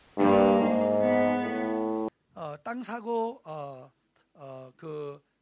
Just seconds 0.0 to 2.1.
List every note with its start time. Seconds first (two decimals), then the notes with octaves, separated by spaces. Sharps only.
0.18 G2 A#3
0.60 G#2
1.01 B3
1.43 A2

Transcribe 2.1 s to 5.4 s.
어, 땅 사고 어, 어, 그